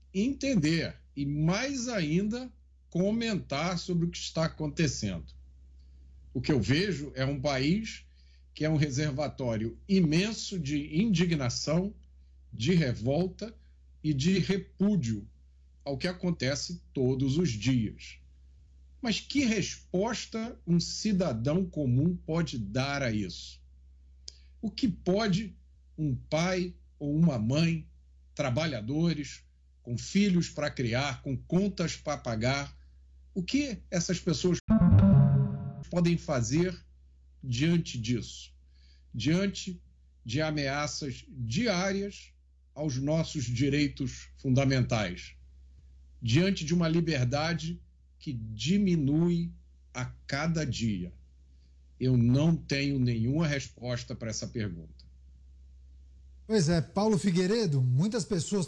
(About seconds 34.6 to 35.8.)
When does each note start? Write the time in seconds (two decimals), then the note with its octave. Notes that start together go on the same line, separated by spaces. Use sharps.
34.70 A3
34.81 F3
34.91 G2
35.02 G3
35.12 C#3